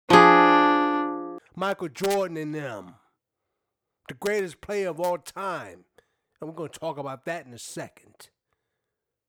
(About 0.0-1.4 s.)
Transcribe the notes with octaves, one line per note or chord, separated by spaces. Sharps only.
F3 D4 G#4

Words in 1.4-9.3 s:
Michael Jordan and them. The greatest player of all time. And we're going to talk about that in a second.